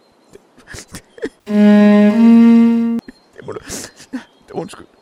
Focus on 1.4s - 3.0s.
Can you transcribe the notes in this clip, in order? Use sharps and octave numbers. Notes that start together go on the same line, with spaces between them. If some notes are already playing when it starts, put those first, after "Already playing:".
G#3
A#3